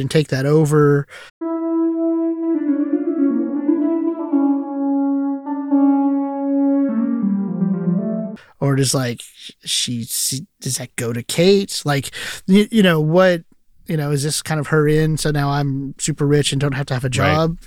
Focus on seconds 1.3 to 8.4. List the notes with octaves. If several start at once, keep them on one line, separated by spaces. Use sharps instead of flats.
E4
E4
D4
C#4
D4
F4
E4
C#4
A#3
C#4
D4
E4
E4
E4
D4
C#4
D4
C#4
A3
A#3
G3
F3
G3
F3
G3
A3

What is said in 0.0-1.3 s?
and take that over,